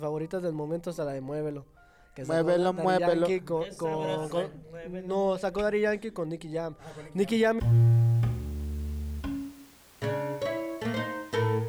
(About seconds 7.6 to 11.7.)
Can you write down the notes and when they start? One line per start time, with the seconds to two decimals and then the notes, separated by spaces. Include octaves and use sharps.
7.61 A#2
8.23 D2
9.24 C#4
10.02 C#3 D4
10.42 E4 C#5
10.81 A3 A#3
10.94 D#4 C5
11.33 A2 A4 A#4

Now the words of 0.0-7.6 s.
favoritas del momento está la de Muévelo. Que Muévelo, muévelo. Yankee con, con- con- no, sacó Daddy Yankee con Nicky Jam. Nicky Jam